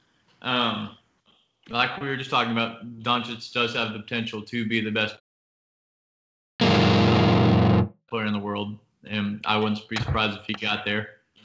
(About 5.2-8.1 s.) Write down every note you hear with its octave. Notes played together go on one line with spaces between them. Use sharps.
F#2 A#2 D#3 G#3 A#3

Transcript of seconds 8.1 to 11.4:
player in the world, and I wouldn't be surprised if he got there.